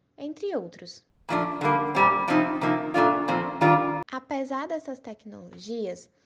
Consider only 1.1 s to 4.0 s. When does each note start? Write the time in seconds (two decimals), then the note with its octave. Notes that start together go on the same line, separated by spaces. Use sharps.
1.29 A#2 F3 A3 D4
1.61 D3 G3 A#3
1.95 A#2 G3 C4
2.28 C3 F3 C4 D#4
2.61 C3 F3 A#3 D#4
2.94 A#2 A3 D4 F4
3.28 A#2 F3 C4
3.61 D#3 G3 D4 F4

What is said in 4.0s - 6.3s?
Apesar dessas tecnologias,